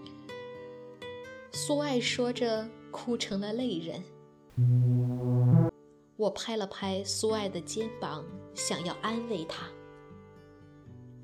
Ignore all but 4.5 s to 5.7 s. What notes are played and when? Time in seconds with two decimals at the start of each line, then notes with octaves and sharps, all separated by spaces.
4.57 B2
5.52 E3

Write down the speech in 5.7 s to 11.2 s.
我拍了拍苏爱的肩膀，想要安慰她。